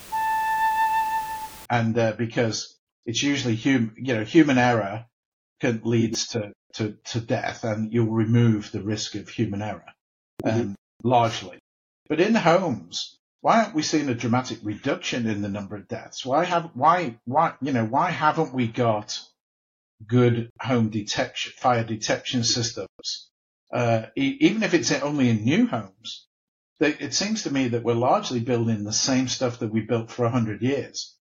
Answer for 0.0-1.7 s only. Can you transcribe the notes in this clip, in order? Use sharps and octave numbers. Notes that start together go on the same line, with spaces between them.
A5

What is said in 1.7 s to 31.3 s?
And uh, because it's usually human, you know, human error can leads to, to, to death, and you'll remove the risk of human error mm-hmm. um, mm-hmm. largely. But in homes, why aren't we seeing a dramatic reduction in the number of deaths? Why have why why you know why haven't we got good home detection fire detection systems? Uh, e- even if it's only in new homes, it seems to me that we're largely building the same stuff that we built for hundred years.